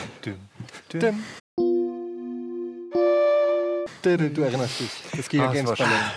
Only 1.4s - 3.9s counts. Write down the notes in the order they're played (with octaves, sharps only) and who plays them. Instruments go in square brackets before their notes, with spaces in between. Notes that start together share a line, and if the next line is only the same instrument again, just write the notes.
[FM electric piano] B3 F4
[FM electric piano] F4 [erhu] D5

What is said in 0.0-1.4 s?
Düm, düm,